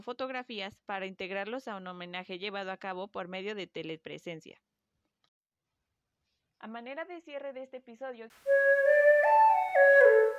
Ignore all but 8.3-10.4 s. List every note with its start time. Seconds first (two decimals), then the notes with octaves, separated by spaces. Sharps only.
8.47 C#5
8.86 D5
9.24 A5
9.50 G5
9.54 F#5
9.76 C#5
10.01 B4
10.05 A4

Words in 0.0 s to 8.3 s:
fotografías para integrarlos a un homenaje llevado a cabo por medio de telepresencia. A manera de cierre de este episodio,